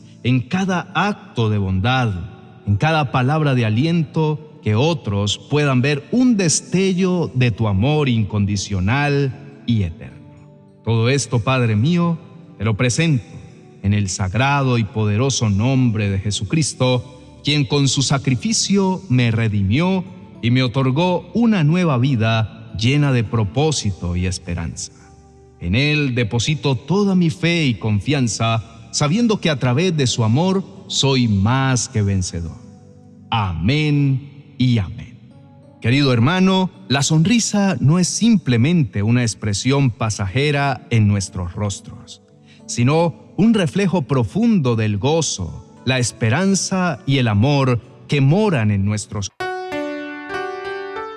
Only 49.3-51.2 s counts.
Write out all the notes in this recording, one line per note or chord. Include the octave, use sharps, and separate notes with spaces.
F#4
D4
G4
F#4
G4
A4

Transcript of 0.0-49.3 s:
en cada acto de bondad, en cada palabra de aliento, que otros puedan ver un destello de tu amor incondicional y eterno. Todo esto, Padre mío, te lo presento en el sagrado y poderoso nombre de Jesucristo, quien con su sacrificio me redimió y me otorgó una nueva vida llena de propósito y esperanza. En Él deposito toda mi fe y confianza, sabiendo que a través de su amor soy más que vencedor. Amén y amén. Querido hermano, la sonrisa no es simplemente una expresión pasajera en nuestros rostros, sino un reflejo profundo del gozo, la esperanza y el amor que moran en nuestros